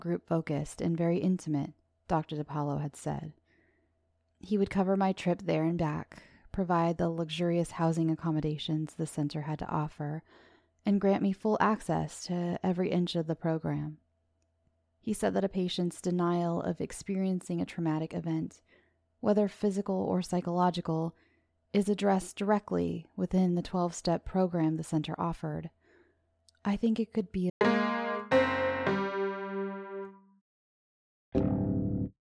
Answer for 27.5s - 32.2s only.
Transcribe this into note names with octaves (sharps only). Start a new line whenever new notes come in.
G#3 A#3
F#1 C4
G3
D1 G#1 G2 C3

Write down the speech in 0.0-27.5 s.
group focused and very intimate, Dr. DiPaolo had said. He would cover my trip there and back, provide the luxurious housing accommodations the center had to offer, and grant me full access to every inch of the program. He said that a patient's denial of experiencing a traumatic event, whether physical or psychological, is addressed directly within the 12 step program the center offered I think it could be